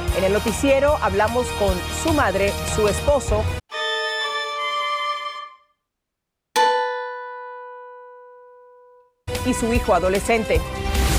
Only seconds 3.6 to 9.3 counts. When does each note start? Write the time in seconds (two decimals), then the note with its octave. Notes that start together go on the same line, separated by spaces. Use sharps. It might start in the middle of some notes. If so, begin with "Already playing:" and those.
3.71 A4 D#5 A6
4.20 D5
4.58 C6
6.56 B4 A5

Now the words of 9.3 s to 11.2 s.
y su hijo adolescente.